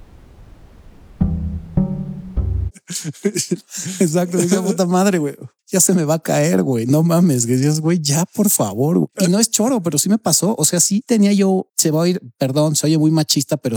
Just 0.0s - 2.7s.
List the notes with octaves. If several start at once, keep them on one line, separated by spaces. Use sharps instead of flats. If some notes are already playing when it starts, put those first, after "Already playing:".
F1 D#2 E3 G3
D3 F#3 G3
C2 F#2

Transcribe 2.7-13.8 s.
Exacto, esa puta madre, güey. Ya se me va a caer, güey. No mames, que dices, güey, ya por favor. Y no es choro, pero sí me pasó. O sea, sí tenía yo, se va a ir, perdón, se oye muy machista, pero